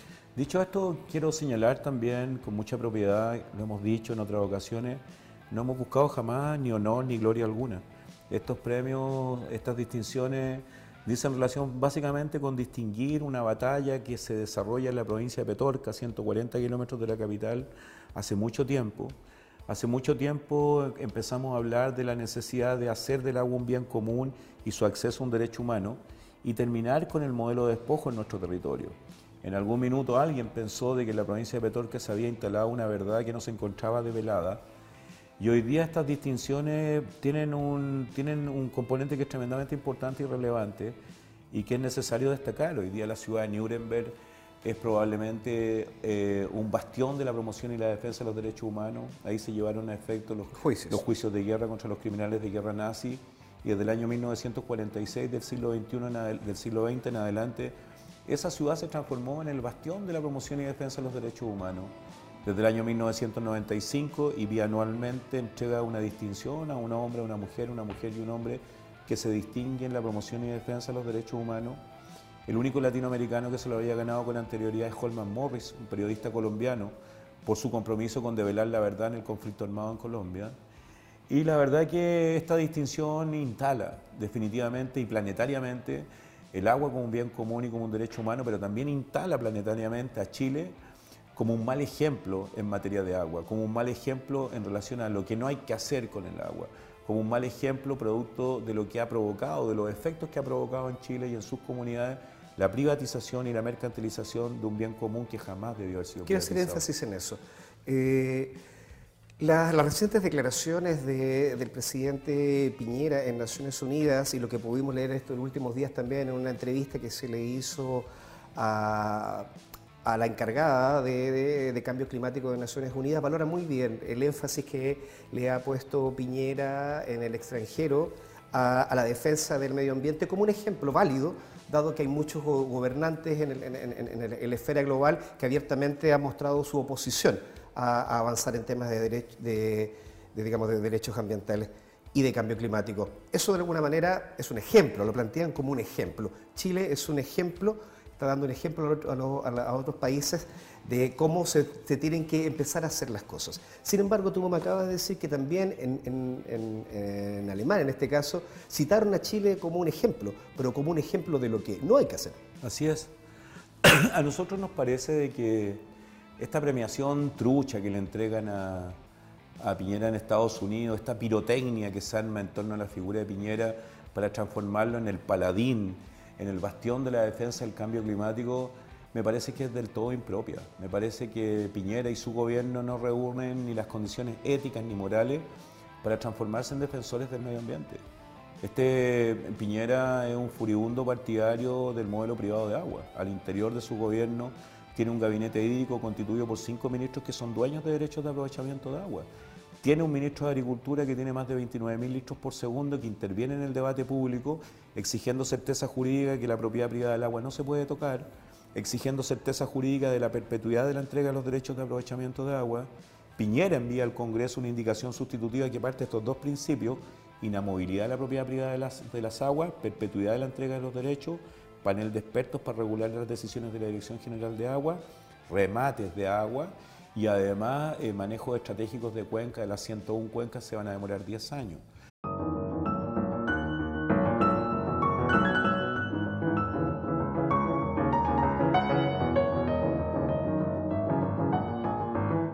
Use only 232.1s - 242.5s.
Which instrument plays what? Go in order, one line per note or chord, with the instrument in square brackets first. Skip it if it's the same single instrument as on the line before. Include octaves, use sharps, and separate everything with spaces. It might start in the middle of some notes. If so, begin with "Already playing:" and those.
[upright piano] F#1 D#6
E2 D#3
F#1
E2 D#3
B1 E6
A#2
B1
A#2
D#2 F#6
D#3
D#2
D#3
B1
A#2
B1 E6
A#2
F#1
E2 B2
F#1 C#6
E2 B2
F#6
B1 E6
B2 G#6
F#6
B1 E6
B2
G#1 F#6
G#2 E3
G#1
G#2 E3
E1 E6
D#2 C#3 E3
E1
D#2 C#3 E3
C#2
C#3 E3
C#2 C#6
C#3 E3
E1
D#2 C#3
E1 A#5
D#2 C#3 G#5
C#2 A#5
C#3 E3
C#2 F#5
C#3 E3
F#1
E2 B2
F#1 C#5
E2 B2
E1 D#5
D#2 C#3 E3
E1
D#2 C#3 E3
F#1 D#5
F#2 D#3
F#1
F#2 D#3
G#1 E5
F#2 C#3 E3
G#1
F#2 C#3 E3
A#1 F#5
A#2
A#1 G#5
A#2
G#1
E3